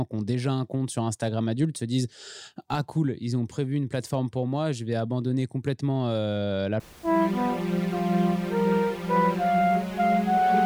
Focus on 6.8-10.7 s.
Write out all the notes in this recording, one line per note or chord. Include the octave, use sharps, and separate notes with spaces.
F3 G3 E4
B3
F3 G3
F4
F3 G3
A#4
F#3 B4
F5
F#3 G#3
F5
G3 A3 F#5